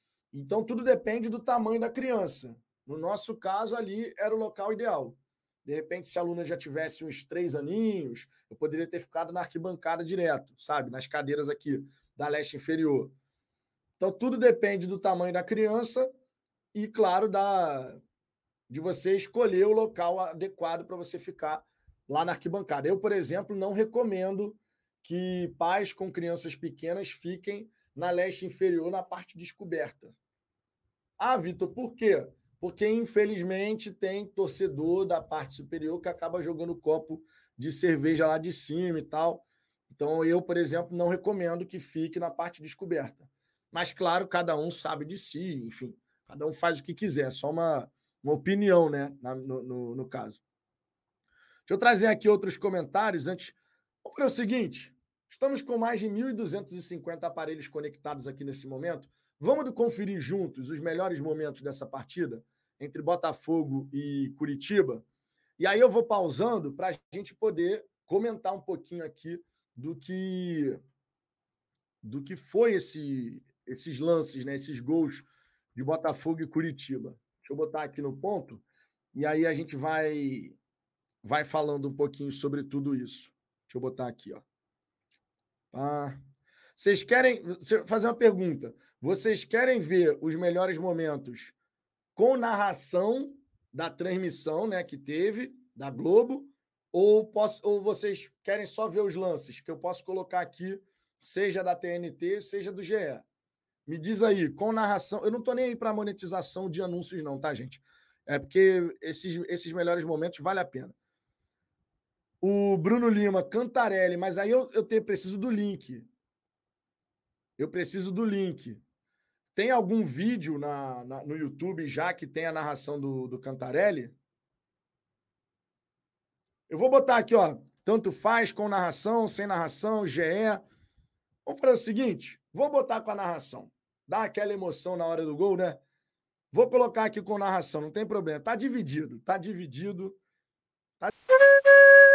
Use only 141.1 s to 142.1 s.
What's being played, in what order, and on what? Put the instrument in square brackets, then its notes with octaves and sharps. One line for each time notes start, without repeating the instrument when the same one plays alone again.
[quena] C5
C#5
C#5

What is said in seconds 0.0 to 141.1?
Então, tudo depende do tamanho da criança. No nosso caso, ali era o local ideal. De repente, se a aluna já tivesse uns três aninhos, eu poderia ter ficado na arquibancada direto, sabe? Nas cadeiras aqui da leste inferior. Então, tudo depende do tamanho da criança e, claro, da de você escolher o local adequado para você ficar lá na arquibancada. Eu, por exemplo, não recomendo que pais com crianças pequenas fiquem na leste inferior, na parte descoberta. Ah, Vitor, por quê? Porque, infelizmente, tem torcedor da parte superior que acaba jogando copo de cerveja lá de cima e tal. Então, eu, por exemplo, não recomendo que fique na parte descoberta. Mas, claro, cada um sabe de si, enfim, cada um faz o que quiser, é só uma, uma opinião, né, no, no, no caso. Deixa eu trazer aqui outros comentários antes. Vamos fazer o seguinte: estamos com mais de 1.250 aparelhos conectados aqui nesse momento. Vamos conferir juntos os melhores momentos dessa partida entre Botafogo e Curitiba. E aí eu vou pausando para a gente poder comentar um pouquinho aqui do que do que foi esse esses lances, né, esses gols de Botafogo e Curitiba. Deixa eu botar aqui no ponto e aí a gente vai vai falando um pouquinho sobre tudo isso. Deixa eu botar aqui, ó. Ah, vocês querem fazer uma pergunta? Vocês querem ver os melhores momentos com narração da transmissão, né, que teve da Globo, ou posso, ou vocês querem só ver os lances que eu posso colocar aqui, seja da TNT, seja do GE? Me diz aí, com narração. Eu não estou nem aí para monetização de anúncios, não, tá, gente? É porque esses, esses melhores momentos vale a pena. O Bruno Lima, Cantarelli, mas aí eu, eu tenho, preciso do link. Eu preciso do link. Tem algum vídeo na, na, no YouTube já que tem a narração do, do Cantarelli? Eu vou botar aqui, ó. Tanto faz com narração, sem narração, GE. Vamos fazer o seguinte: vou botar com a narração dá aquela emoção na hora do gol, né? Vou colocar aqui com narração, não tem problema. Tá dividido, tá dividido. Tá